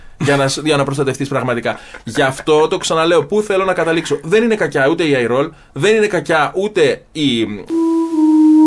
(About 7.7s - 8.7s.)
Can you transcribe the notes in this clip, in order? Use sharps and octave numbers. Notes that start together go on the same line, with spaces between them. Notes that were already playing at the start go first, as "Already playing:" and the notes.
Already playing: E4
D#4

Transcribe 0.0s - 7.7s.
για να, για να προστατευτείς πραγματικά. Γι' αυτό το ξαναλέω. Πού θέλω να καταλήξω. Δεν είναι κακιά ούτε η αερόλ, δεν είναι κακιά ούτε η,